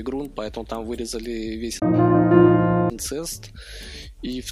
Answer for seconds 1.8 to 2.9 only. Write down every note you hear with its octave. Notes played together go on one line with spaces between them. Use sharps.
A#2 F3 D#4
F4
F4
D#4
A#2 F3 F4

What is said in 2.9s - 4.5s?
инцест и в